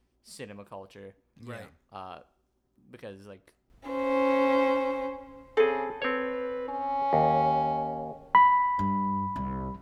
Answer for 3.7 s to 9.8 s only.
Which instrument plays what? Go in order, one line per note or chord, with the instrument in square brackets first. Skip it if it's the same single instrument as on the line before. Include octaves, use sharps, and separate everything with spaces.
[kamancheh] C#4 C5
[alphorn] C#3 [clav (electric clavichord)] C4 G#4 [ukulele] A4
[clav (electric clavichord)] C4 C#5 [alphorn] B4
[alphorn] C#4
[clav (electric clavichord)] D#2
[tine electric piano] B5
[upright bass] G2
C2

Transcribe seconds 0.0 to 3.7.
cinema culture. Right. Uh, because like